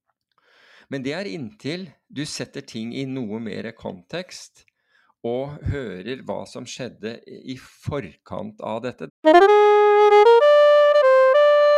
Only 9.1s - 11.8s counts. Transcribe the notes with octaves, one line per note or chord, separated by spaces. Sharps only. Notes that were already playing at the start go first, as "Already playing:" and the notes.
D#4
F4
G4
G#4
G#4
A#4
D5
D5
C5
D5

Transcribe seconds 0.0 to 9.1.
Men det er inntil du setter ting i noe mer kontekst og hører hva som skjedde i forkant av dette.